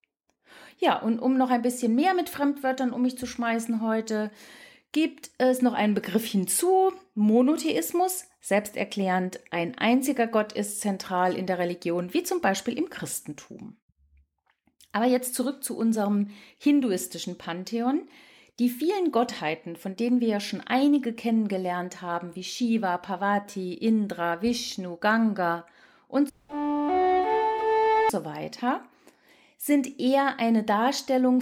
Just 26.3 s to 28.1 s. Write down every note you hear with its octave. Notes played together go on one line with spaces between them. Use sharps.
D4
F#4
A4
A4